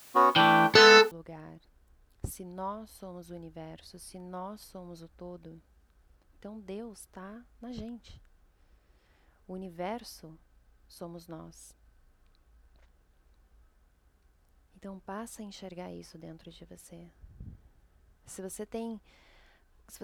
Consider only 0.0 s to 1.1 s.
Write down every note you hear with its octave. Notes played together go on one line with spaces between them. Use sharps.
B3 C#4 F#4
E3 A3 D4 G5
G#3 B3 A4 E5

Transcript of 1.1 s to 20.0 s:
lugar, se nós somos o universo, se nós somos o todo, então Deus está na gente. O universo somos nós. Então passa a enxergar isso dentro de você. Se você tem se